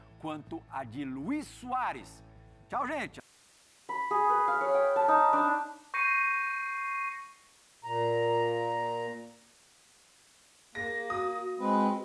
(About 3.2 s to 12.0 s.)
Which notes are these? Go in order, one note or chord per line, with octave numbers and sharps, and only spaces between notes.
B5
G#4
B4
F5
C#5
G5
A5
D#4
D4
C#6 G6 A#6 C7 C#7 D#7
A#2 A#5
A#3 G#4 A#6
F#4 D#6
F#4
G#3 C4 B4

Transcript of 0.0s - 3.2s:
quanto a de Luiz Soares. Tchau, gente.